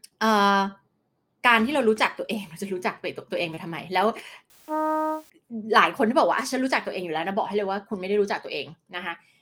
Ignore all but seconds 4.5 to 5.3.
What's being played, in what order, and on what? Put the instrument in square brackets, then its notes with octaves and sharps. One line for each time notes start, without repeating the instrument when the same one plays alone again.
[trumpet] D#4